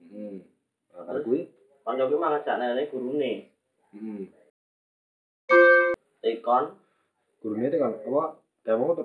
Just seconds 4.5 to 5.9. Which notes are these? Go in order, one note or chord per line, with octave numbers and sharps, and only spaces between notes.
F4 C5 D6 C#7